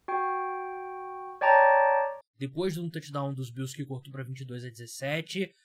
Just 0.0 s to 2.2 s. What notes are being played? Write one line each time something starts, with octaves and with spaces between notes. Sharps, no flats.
F#4 G5
C#5 D5 G5 A5 A#5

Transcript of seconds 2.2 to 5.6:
depois de um touchdown dos Bills que cortou para 22 a 17.